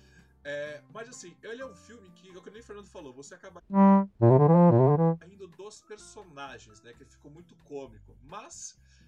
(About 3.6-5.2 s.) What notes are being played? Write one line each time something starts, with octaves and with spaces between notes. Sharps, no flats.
G3
A#2
C3
D3
E3
F3
A#2
C3
D3
E3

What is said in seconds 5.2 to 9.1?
rindo dos personagens, né? Que ficou muito cômico. Mas